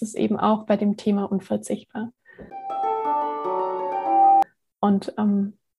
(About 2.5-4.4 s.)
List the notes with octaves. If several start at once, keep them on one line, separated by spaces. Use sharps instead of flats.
G5
E5
A4
D4
B5
F#3
A#5
C#5
G5
E4
D#5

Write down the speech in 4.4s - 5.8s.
Und ähm,